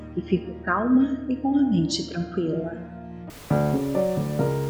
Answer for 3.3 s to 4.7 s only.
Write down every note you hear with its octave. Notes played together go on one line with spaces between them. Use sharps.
D2 D5
C#3
F#3 D5
D2
C#2 A#4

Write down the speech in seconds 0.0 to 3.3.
e fico calma e com a mente tranquila.